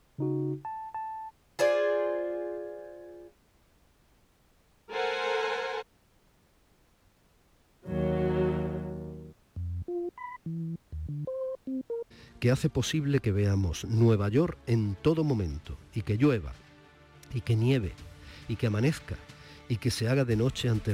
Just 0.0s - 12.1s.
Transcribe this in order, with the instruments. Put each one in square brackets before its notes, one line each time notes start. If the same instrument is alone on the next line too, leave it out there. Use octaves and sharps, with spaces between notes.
[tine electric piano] C#3 D#4 F#4
A5
A5
[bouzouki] F4 G#4 C5 D5
[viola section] A4 A#4 C5 F#5 G#5
[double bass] D#2 [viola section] F#3
[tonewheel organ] F2
F4
B5
E3
D#2
D3
C5
C4
A#4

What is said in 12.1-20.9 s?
que hace posible que veamos Nueva York en todo momento, y que llueva, y que nieve, y que amanezca, y que se haga de noche ante